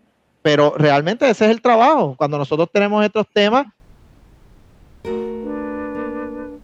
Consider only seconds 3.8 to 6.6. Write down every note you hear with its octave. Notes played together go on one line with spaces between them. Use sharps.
A3 F#4 A#4
D4 B4
A#3